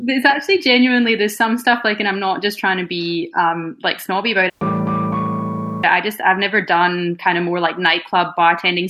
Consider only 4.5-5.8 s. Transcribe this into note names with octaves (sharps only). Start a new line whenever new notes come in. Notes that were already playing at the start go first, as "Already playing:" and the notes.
A2 E3 G3 D6
D6
C#6